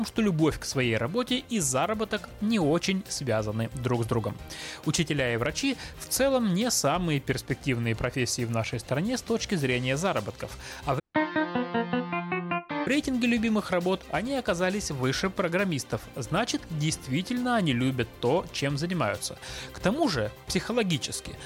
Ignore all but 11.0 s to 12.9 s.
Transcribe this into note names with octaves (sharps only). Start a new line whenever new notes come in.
F3 D#4
D#4
B3
A#3
B3
F4
F#4
F4
D#3 D4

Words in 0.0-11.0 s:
что любовь к своей работе и заработок не очень связаны друг с другом. Учителя и врачи в целом не самые перспективные профессии в нашей стране с точки зрения заработков, а в